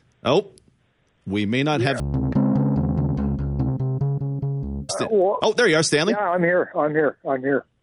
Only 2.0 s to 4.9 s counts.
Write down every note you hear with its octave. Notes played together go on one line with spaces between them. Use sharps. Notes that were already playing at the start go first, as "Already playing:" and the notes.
Already playing: C#2
C3
C#3 G#3 C4
C#3
D#2
C#3
C#2
C#2
C3
C3
C#3
C#3
C#3
C#2